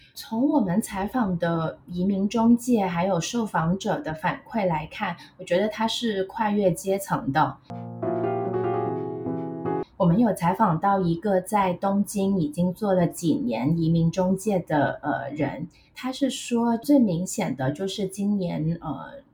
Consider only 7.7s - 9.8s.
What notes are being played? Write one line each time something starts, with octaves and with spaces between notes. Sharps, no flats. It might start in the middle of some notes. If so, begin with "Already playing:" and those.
Already playing: A#2 F3
A#2 F3 E4 F#4
F4 G4
A#2 F#3
F#4 G#4
F4 G4
F#4 G#4
C3 E3
C3 E3
C#3 E3 F#4 G#4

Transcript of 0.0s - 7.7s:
从我们采访的移民中介还有受访者的反馈来看，我觉得它是跨越阶层的。